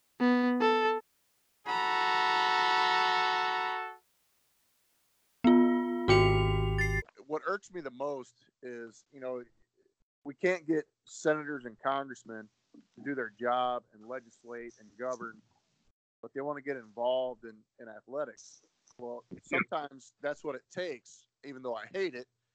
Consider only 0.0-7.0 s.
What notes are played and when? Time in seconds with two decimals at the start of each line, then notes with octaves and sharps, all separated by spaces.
0.20 B3
0.61 A4
1.67 F#4 A4 A#5 B5
5.44 B3 F4
6.08 G#1 F#4 G4 C#7 F7
6.78 A6 C7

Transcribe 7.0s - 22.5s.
what irks me the most is, you know, we can't get senators and congressmen to do their job and legislate and govern, but they want to get involved in, in athletics. Well, sometimes that's what it takes, even though I hate it.